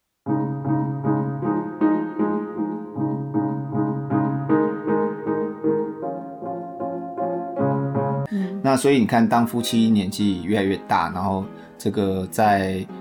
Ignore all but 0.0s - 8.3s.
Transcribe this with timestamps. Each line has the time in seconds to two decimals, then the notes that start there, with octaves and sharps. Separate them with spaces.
0.26 C#3 G#3 D#4
0.65 C#3 G#3 D#4
1.04 C#3 G#3 D#4
1.42 F3 G#3 D#4
1.80 F3 G#3 D#4
2.18 F3 G#3 D#4
2.57 F3 G#3 D#4
2.95 C#3 G#3 D#4
3.34 C#3 G#3 D#4
3.72 C#3 G#3 D#4
4.10 C#3 G#3 D#4
4.49 D#3 G#3 D#4
4.87 D#3 G#3 D#4
5.26 D#3 G#3 D#4
5.64 D#3 G#3 D#4
6.02 F3 C#4 F4
6.42 F3 C#4 F4
6.80 F3 C#4 F4
7.17 F3 C#4 F4
7.56 C#3 G#3 C#4
7.95 C#3 G#3 C#4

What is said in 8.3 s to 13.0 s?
嗯。那所以你看，当夫妻年纪越来越大，然后这个在。